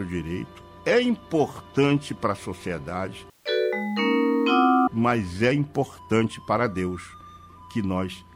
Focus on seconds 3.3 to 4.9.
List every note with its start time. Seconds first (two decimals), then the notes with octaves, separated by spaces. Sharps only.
3.46 F#4 A4 B4 D5
3.73 G#3
3.96 A#3 C#4 D#4 A#4
4.46 C4 E4 F4 F#5 D6 D#6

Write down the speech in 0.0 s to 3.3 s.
o direito, é importante para a sociedade,